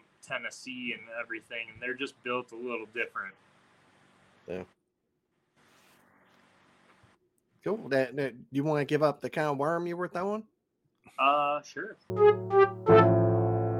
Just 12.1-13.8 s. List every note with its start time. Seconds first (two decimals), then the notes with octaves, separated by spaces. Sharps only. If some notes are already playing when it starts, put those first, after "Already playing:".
Already playing: A2 F#3
12.18 G#4
12.53 G4
12.88 A1 A2 F3 A3 A4